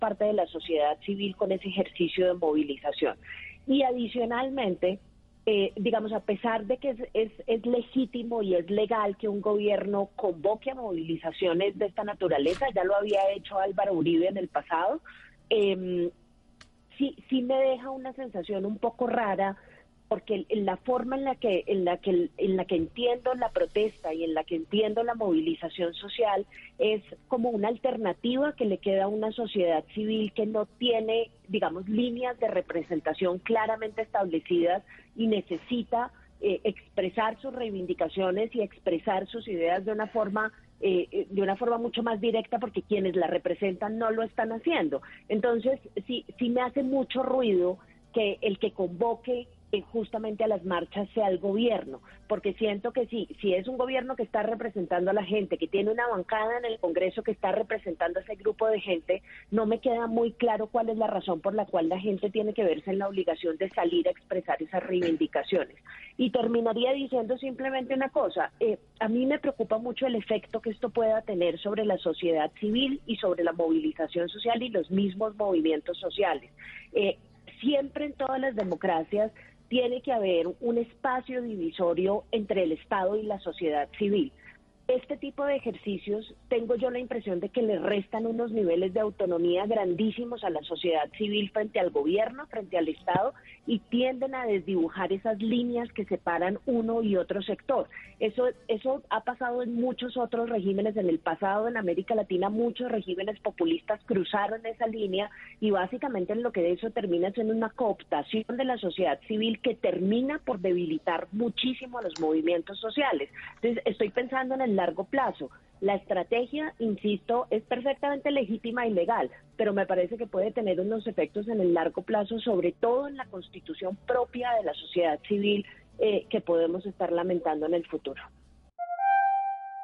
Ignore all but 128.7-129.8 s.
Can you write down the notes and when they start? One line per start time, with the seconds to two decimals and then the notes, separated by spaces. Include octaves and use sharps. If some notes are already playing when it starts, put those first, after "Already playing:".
128.78 F5
128.89 F5
128.99 G5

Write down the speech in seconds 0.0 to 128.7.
parte de la sociedad civil con ese ejercicio de movilización. Y adicionalmente, eh, digamos, a pesar de que es, es, legítimo y es legal que un gobierno convoque a movilizaciones de esta naturaleza, ya lo había hecho Álvaro Uribe en el pasado, eh, sí, sí me deja una sensación un poco rara porque la forma en la que en la que en la que entiendo la protesta y en la que entiendo la movilización social es como una alternativa que le queda a una sociedad civil que no tiene digamos líneas de representación claramente establecidas y necesita eh, expresar sus reivindicaciones y expresar sus ideas de una forma eh, eh, de una forma mucho más directa porque quienes la representan no lo están haciendo. Entonces, sí, sí me hace mucho ruido que el que convoque justamente a las marchas sea el gobierno, porque siento que sí, si es un gobierno que está representando a la gente, que tiene una bancada en el Congreso que está representando a ese grupo de gente, no me queda muy claro cuál es la razón por la cual la gente tiene que verse en la obligación de salir a expresar esas reivindicaciones. Y terminaría diciendo simplemente una cosa, eh, a mí me preocupa mucho el efecto que esto pueda tener sobre la sociedad civil y sobre la movilización social y los mismos movimientos sociales. Eh, siempre en todas las democracias tiene que haber un espacio divisorio entre el Estado y la sociedad civil. Este tipo de ejercicios tengo yo la impresión de que le restan unos niveles de autonomía grandísimos a la sociedad civil frente al gobierno, frente al Estado, y tienden a desdibujar esas líneas que separan uno y otro sector. Eso, eso ha pasado en muchos otros regímenes en el pasado, en América Latina, muchos regímenes populistas cruzaron esa línea y básicamente en lo que de eso termina siendo una cooptación de la sociedad civil que termina por debilitar muchísimo a los movimientos sociales. Entonces, estoy pensando en el largo plazo. La estrategia, insisto, es perfectamente legítima y legal, pero me parece que puede tener unos efectos en el largo plazo, sobre todo en la constitución propia de la sociedad civil eh, que podemos estar lamentando en el futuro.